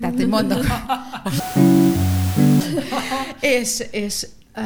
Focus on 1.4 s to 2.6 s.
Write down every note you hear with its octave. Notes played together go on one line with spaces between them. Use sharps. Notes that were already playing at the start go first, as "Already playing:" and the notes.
Already playing: F#5
C#3 F#3 C#4 E4
F#2
D3 G3 B3 D4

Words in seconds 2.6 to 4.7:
és, és